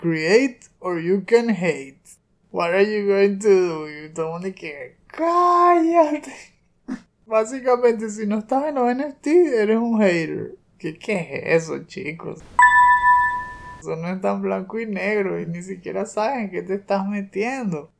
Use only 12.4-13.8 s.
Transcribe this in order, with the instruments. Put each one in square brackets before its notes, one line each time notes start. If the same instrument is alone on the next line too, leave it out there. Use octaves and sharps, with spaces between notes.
[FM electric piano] B5 A6